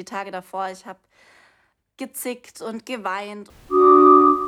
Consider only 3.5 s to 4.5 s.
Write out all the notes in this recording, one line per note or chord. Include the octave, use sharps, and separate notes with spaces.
D4 F#4 D6 D#6